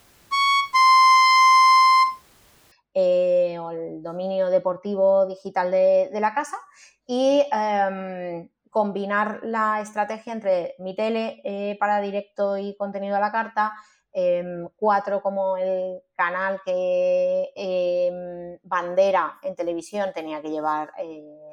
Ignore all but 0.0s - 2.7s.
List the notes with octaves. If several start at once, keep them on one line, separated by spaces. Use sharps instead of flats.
C#6
C6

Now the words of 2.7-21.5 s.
o el dominio deportivo digital de, la casa, y em, combinar la estrategia entre mi tele eh, para directo y contenido a la carta, cuatro como el canal que em, bandera en televisión tenía que llevar